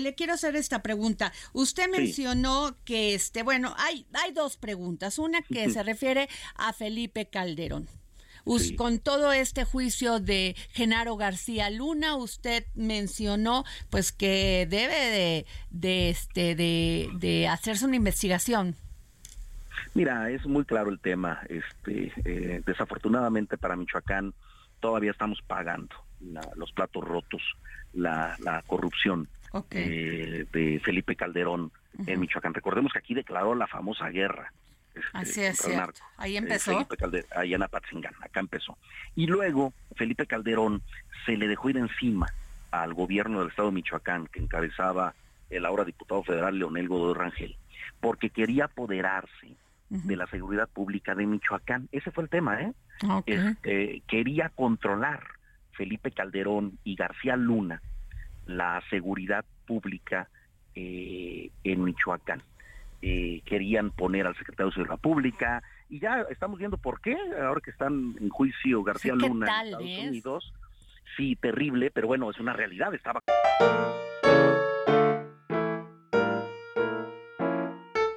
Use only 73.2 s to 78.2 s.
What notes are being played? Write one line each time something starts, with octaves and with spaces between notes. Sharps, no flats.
D5 F5
E5 G5
A#2 F3 A3 A#4 D5
C#3 E3 A#3 D4 A4 C#5
D3 A3 D4 F4
E3 A3 E4
A2 G3 D4 F4 A#4
A#2 A3 E4 A#4
F3 A#3 C#4 E4
A4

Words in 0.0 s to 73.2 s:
le quiero hacer esta pregunta. Usted mencionó que este, bueno, hay, hay dos preguntas. Una que se refiere a Felipe Calderón. Con todo este juicio de Genaro García Luna, usted mencionó pues que debe de, de este de, de hacerse una investigación. Mira, es muy claro el tema. Este, eh, desafortunadamente para Michoacán todavía estamos pagando los platos rotos, la, corrupción eh, de Felipe Calderón en Michoacán. Recordemos que aquí declaró la famosa guerra. Este, Así es, ahí eh, empezó. ahí en Apatzingán, acá empezó. Y luego Felipe Calderón se le dejó ir encima al gobierno del estado de Michoacán, que encabezaba el ahora diputado federal Leonel Godoy Rangel, porque quería apoderarse de la seguridad pública de Michoacán. Ese fue el tema, ¿eh? Este, quería controlar Felipe Calderón y García Luna la seguridad pública eh, en Michoacán. Eh, querían poner al secretario de Seguridad Pública y ya estamos viendo por qué, ahora que están en juicio García Luna en Estados Unidos. Sí, terrible, pero bueno, es una realidad, estaba